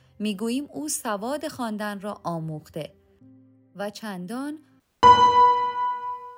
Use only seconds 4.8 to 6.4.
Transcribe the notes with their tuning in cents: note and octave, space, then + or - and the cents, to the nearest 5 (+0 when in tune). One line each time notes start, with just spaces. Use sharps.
B4 -35 B5 +0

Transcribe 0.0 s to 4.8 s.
می‌گوییم او سواد خواندن را آموخته و چندان